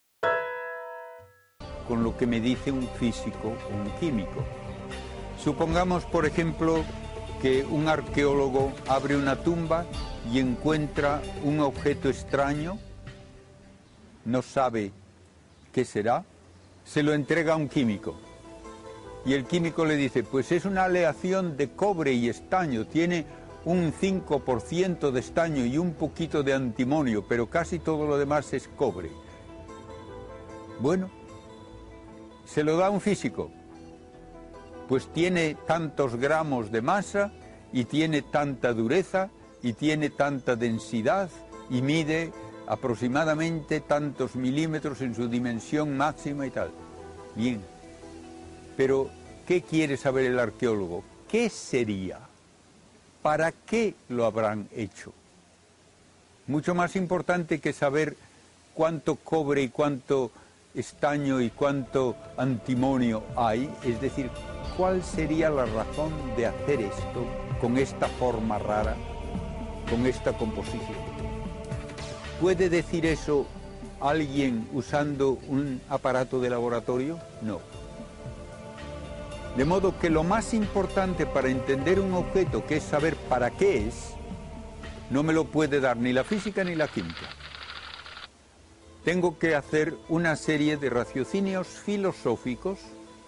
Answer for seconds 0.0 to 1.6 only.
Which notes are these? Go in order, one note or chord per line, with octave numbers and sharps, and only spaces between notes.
B4 E5 A#5 E6 G#6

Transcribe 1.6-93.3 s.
con lo que me dice un físico o un químico. Supongamos, por ejemplo, que un arqueólogo abre una tumba y encuentra un objeto extraño, no sabe qué será, se lo entrega a un químico. Y el químico le dice, pues es una aleación de cobre y estaño, tiene un 5% de estaño y un poquito de antimonio, pero casi todo lo demás es cobre. Bueno, se lo da un físico, pues tiene tantos gramos de masa y tiene tanta dureza y tiene tanta densidad y mide aproximadamente tantos milímetros en su dimensión máxima y tal. Bien, pero ¿qué quiere saber el arqueólogo? ¿Qué sería? ¿Para qué lo habrán hecho? Mucho más importante que saber cuánto cobre y cuánto estaño y cuánto antimonio hay, es decir, cuál sería la razón de hacer esto con esta forma rara, con esta composición. ¿Puede decir eso alguien usando un aparato de laboratorio? No. De modo que lo más importante para entender un objeto, que es saber para qué es, no me lo puede dar ni la física ni la química. Tengo que hacer una serie de raciocinios filosóficos